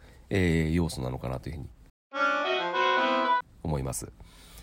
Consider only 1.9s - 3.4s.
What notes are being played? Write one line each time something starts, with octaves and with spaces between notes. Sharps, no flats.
C#4 D4
F#4 D#5 E5
F3
F#4 B4 C5
B3 C4 E4
B4